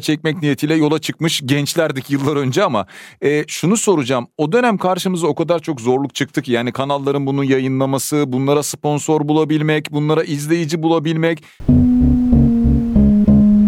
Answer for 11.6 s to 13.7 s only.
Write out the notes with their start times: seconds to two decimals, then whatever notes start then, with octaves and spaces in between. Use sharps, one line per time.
11.68 F2 C#3 B3
12.00 C#2 C#3
12.32 C#2 C#3 A#3
12.64 C#2 C#3
12.95 C#2 C#3 G#3
13.27 D#2 C#3 G#3